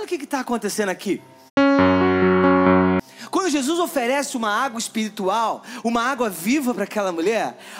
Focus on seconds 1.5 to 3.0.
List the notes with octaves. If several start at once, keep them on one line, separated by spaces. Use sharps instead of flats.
C#4
F#2
F#4
F#3
C#4
F#2